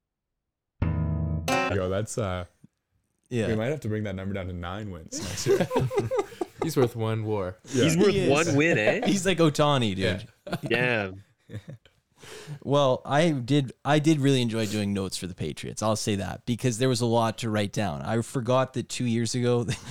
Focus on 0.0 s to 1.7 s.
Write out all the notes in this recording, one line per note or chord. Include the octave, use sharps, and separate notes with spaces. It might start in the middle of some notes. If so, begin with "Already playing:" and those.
E2 A2 D#3
F#3 C4